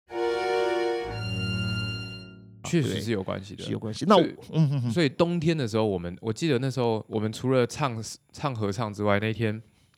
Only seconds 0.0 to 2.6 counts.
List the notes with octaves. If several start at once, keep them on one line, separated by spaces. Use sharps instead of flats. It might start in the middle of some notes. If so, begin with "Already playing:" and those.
F4 F#4 A#4 D5 F#5 G#5
A1 F#2 F6